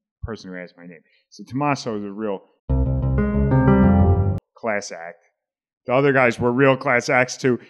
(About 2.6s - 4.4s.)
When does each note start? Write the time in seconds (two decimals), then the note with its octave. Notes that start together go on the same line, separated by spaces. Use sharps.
2.69 C2
2.86 C2
3.02 C2
3.18 G#3
3.34 C#2
3.51 C3
3.68 G3
3.83 F2
3.99 G1